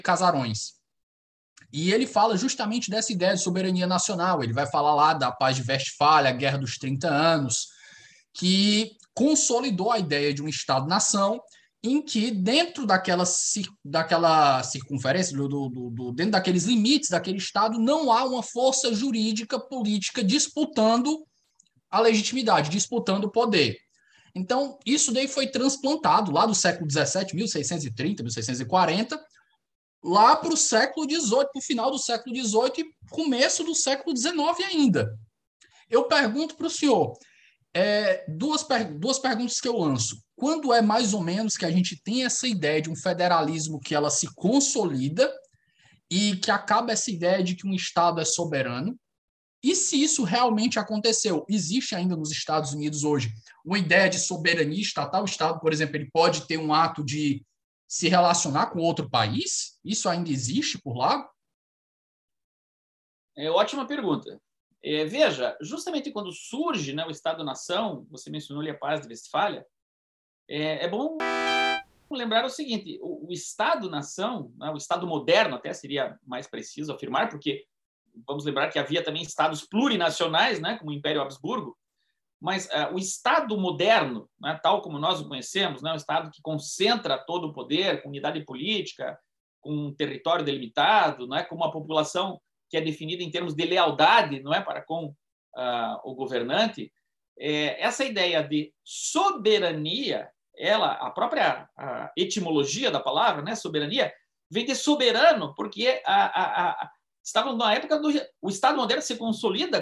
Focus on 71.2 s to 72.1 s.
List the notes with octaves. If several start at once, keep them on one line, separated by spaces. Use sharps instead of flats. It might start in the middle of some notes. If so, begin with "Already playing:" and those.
Already playing: B3 E4 G4
G5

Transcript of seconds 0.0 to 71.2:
Casarões. E ele fala justamente dessa ideia de soberania nacional. Ele vai falar lá da paz de Westfália, a Guerra dos 30 Anos, que consolidou a ideia de um Estado-nação em que dentro daquela, daquela circunferência, do, do, do, dentro daqueles limites daquele Estado, não há uma força jurídica política disputando a legitimidade, disputando o poder. Então, isso daí foi transplantado lá do século XVII, 1630, 1640, lá para o século XVIII, para o final do século XVIII e começo do século XIX ainda. Eu pergunto para o senhor, é, duas, per duas perguntas que eu lanço. Quando é mais ou menos que a gente tem essa ideia de um federalismo que ela se consolida e que acaba essa ideia de que um Estado é soberano? E se isso realmente aconteceu? Existe ainda nos Estados Unidos hoje uma ideia de soberania estatal? O Estado, por exemplo, ele pode ter um ato de se relacionar com outro país? Isso ainda existe por lá? É ótima pergunta. É, veja, justamente quando surge né, o Estado-nação, você mencionou ali a paz de Westfália, é, é bom